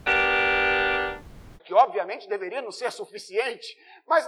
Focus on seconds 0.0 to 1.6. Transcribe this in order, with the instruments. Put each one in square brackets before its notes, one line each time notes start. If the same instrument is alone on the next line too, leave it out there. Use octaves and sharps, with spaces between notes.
[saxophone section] B3 D4 G4 A#4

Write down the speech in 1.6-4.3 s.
que obviamente deveria não ser suficiente, mas